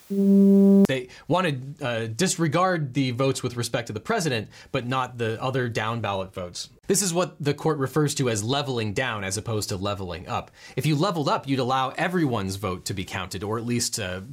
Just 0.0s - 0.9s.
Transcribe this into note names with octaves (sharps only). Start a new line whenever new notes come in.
G3